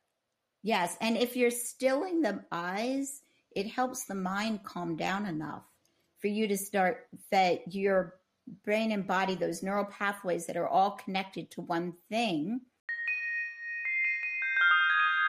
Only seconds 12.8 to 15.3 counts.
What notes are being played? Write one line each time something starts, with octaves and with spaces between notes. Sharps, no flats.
A#6
D#7
C7
D#7
D#7
G6
G6
F6
D#6
F6
G#6
D#7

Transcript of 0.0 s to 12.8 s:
Yes. And if you're stilling the eyes, it helps the mind calm down enough for you to start that your brain and body, those neural pathways that are all connected to one thing,